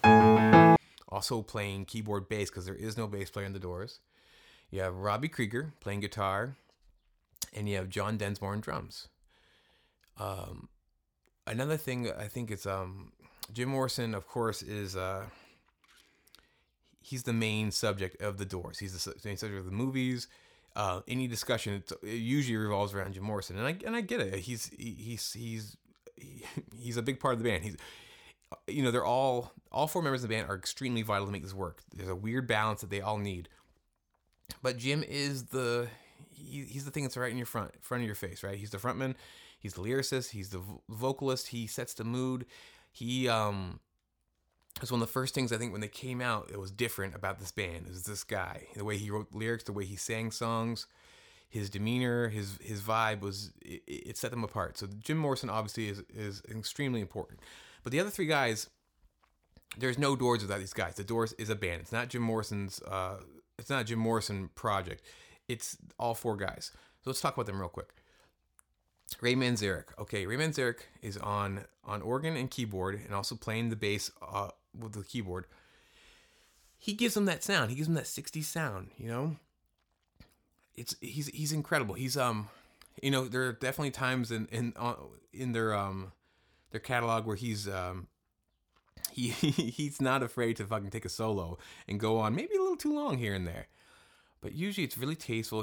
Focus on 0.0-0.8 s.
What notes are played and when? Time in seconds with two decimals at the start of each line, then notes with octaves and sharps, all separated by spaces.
0.04 A2 G#5
0.20 A2
0.36 A3
0.53 E3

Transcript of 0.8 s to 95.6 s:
also playing keyboard bass because there is no bass player in the Doors. You have Robbie Krieger playing guitar, and you have John Densmore on drums. Um, another thing I think is um, Jim Morrison, of course, is uh, he's the main subject of the Doors. He's the main subject of the movies uh, any discussion it usually revolves around Jim Morrison, and I and I get it. He's he's he's he's a big part of the band. He's you know they're all all four members of the band are extremely vital to make this work. There's a weird balance that they all need, but Jim is the he, he's the thing that's right in your front front of your face, right? He's the frontman, he's the lyricist, he's the vocalist. He sets the mood. He um was one of the first things I think when they came out, it was different about this band. Was this guy, the way he wrote lyrics, the way he sang songs, his demeanor, his his vibe was it, it set them apart. So Jim Morrison obviously is is extremely important, but the other three guys, there's no Doors without these guys. The Doors is a band. It's not Jim Morrison's. Uh, it's not Jim Morrison project. It's all four guys. So let's talk about them real quick. Ray Manzarek. Okay, Ray Manzarek is on on organ and keyboard, and also playing the bass uh, with the keyboard, he gives them that sound. He gives them that 60s sound, you know? It's he's he's incredible. He's um you know, there are definitely times in in uh, in their um their catalog where he's um he he's not afraid to fucking take a solo and go on maybe a little too long here and there. But usually it's really tasteful.